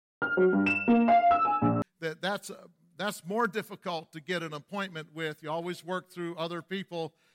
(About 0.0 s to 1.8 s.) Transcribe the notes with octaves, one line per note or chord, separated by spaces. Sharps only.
F6
F#3
G2
E7
A#3
F5
E6
G#5
A#1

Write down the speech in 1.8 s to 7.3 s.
that that's, that's more difficult to get an appointment with. You always work through other people.